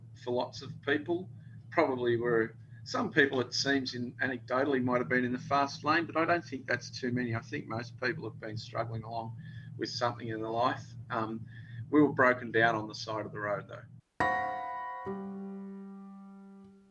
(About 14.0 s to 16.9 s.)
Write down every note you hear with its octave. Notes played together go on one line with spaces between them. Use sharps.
C5 F5 F#5 B5 C#6 A#6
G3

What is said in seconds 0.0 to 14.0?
for lots of people, probably were some people. It seems in anecdotally might have been in the fast lane, but I don't think that's too many. I think most people have been struggling along with something in their life. Um, we were broken down on the side of the road, though.